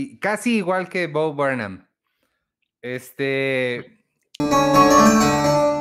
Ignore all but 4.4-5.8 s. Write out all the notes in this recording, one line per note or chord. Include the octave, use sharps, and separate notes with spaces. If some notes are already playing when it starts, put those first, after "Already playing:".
Already playing: D3
C#4
D3 C#5
D5
A3
G5
D3 F#5
D4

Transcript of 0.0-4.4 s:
casi igual que Bo Burnham. Este,